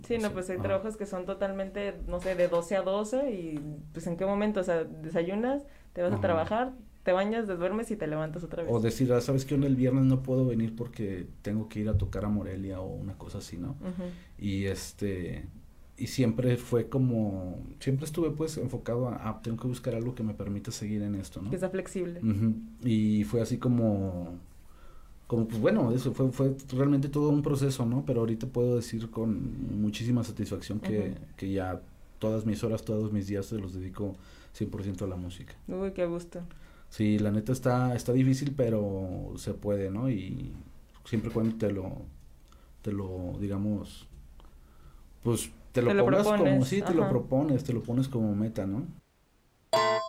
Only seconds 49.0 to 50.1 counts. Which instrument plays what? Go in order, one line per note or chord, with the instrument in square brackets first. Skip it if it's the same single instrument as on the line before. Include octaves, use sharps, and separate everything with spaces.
[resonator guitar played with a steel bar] A#2 A3 [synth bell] E5 C6